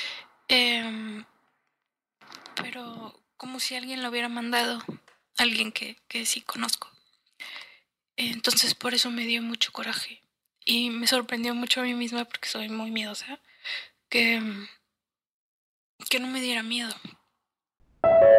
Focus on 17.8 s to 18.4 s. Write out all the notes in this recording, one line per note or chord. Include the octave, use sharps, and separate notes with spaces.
E5
C#5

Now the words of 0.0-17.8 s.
Em, pero como si alguien lo hubiera mandado, alguien que, que sí conozco. Entonces por eso me dio mucho coraje y me sorprendió mucho a mí misma porque soy muy miedosa que, que no me diera miedo.